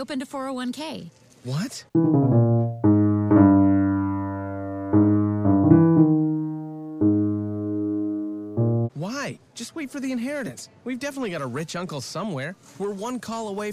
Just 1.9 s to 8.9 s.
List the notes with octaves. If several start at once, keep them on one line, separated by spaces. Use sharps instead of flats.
E3
D#3
C#3
B2
A#2
G#2
G#2
G2
G#2
G2
D#3
E3
D#3
G#2
A#2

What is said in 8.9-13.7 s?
Why? Just wait for the inheritance. We've definitely got a rich uncle somewhere. We're one call away